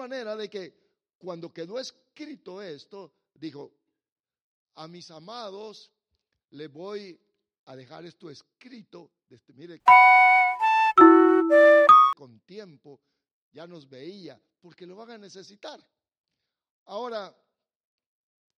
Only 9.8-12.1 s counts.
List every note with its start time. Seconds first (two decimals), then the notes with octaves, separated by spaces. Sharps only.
9.88 F#5 B5
10.61 A5
10.98 E4 F#4 E6
11.50 D5
11.89 C#6 D#6